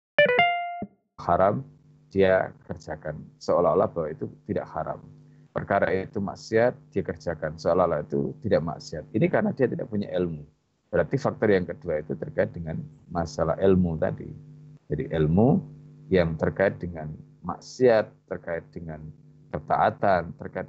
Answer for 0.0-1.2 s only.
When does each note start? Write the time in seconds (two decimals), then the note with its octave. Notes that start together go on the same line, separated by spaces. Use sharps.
0.18 D5
0.29 B4
0.39 F5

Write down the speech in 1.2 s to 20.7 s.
haram, dia kerjakan. Seolah-olah bahwa itu tidak haram. Perkara itu maksiat, dia kerjakan. Seolah-olah itu tidak maksiat. Ini karena dia tidak punya ilmu. Berarti faktor yang kedua itu terkait dengan masalah ilmu tadi. Jadi ilmu yang terkait dengan maksiat, terkait dengan ketaatan, terkait